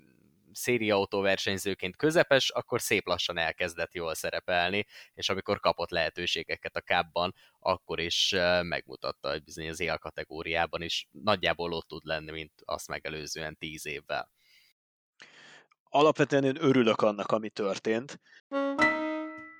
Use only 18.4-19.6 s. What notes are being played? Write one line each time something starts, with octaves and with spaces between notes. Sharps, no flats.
C#4
D#4 E6 B6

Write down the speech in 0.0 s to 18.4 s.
szériautó versenyzőként közepes, akkor szép lassan elkezdett jól szerepelni, és amikor kapott lehetőségeket a kábban, akkor is megmutatta, hogy bizony az él kategóriában is nagyjából ott tud lenni, mint azt megelőzően tíz évvel. Alapvetően én örülök annak, ami történt.